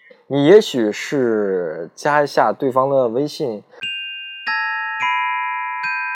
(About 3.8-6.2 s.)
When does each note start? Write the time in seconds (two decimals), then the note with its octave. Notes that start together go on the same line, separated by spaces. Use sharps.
3.81 G6 D#7 F7
4.46 A5 E6 G#6 A#6 D#7
5.00 B5 C7 D7 D#7
5.83 G6 D#7